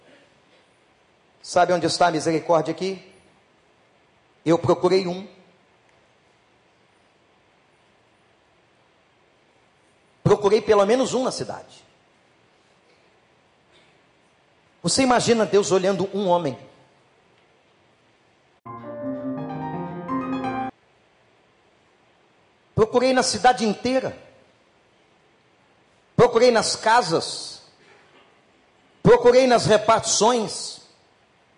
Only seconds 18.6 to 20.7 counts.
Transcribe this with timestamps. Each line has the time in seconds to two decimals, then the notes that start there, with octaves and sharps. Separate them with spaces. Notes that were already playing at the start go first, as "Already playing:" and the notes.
18.65 A#2 C6
18.84 D4
19.02 C3
19.20 C3
19.37 D#3 G#5
19.49 G5
19.55 D#3
19.62 A#5
19.73 F3
19.91 F3
20.08 C3 C6
20.21 D#6
20.27 C3
20.33 G#5
20.44 A#2 G5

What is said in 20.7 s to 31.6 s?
Procurei na cidade inteira, procurei nas casas, procurei nas repartições,